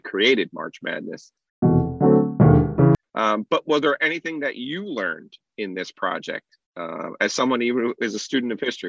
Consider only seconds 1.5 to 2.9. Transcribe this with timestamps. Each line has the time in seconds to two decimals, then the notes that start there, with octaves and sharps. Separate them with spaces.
1.62 F1 E2 B2
2.01 D3 F#3 A3 C4
2.40 E1 D#2 D3
2.78 C#3 E3